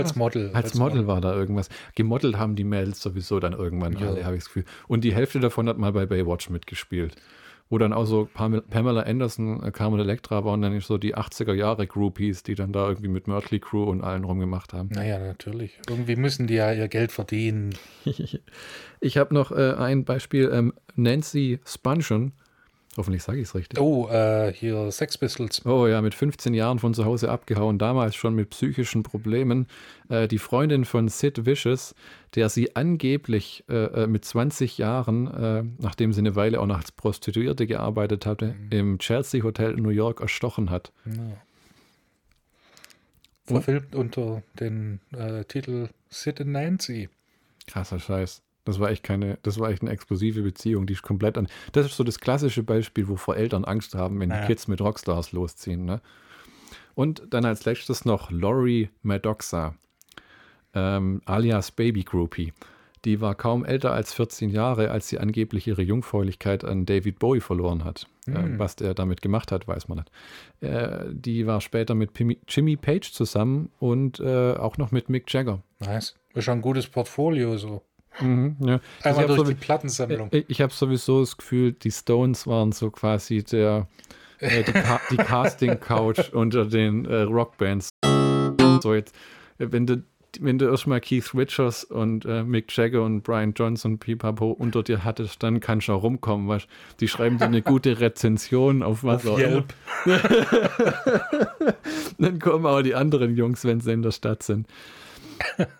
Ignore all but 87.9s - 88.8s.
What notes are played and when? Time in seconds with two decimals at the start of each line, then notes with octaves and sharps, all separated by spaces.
88.03 C#2 E5
88.59 C3 F3